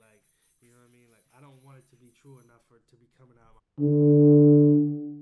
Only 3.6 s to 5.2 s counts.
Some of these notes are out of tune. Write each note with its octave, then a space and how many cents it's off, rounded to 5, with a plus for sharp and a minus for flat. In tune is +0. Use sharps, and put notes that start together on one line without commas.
D3 +0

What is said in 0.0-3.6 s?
Like, you know what I mean? Like, I don't want it to be true enough for to be coming out of